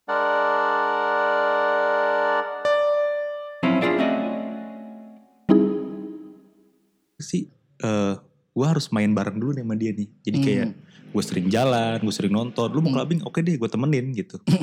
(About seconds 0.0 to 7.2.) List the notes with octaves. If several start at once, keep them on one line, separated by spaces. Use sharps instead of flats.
G#3 D4 A#4 D5 F#5
D5
F3 F#3 C4 C#4 D#4 E4
D4 F4 F#4 G#4 D5 E5
A3 C4 C#4 F#4 D5 D#5
G3 C4 D#4 E4 G#4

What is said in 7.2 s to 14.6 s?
sih eh gue harus main bareng dulu nih sama dia nih. Jadi Hmm. kayak gue sering jalan, gue sering nonton. Lu mau Hmm. clubbing, oke deh gue temenin gitu.